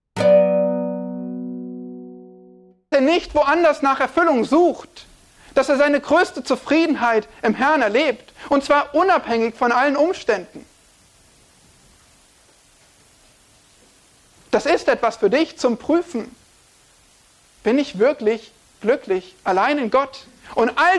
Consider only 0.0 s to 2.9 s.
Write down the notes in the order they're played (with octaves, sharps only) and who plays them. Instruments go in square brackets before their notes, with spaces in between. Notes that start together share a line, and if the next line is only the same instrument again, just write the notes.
[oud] F#3 B3 D5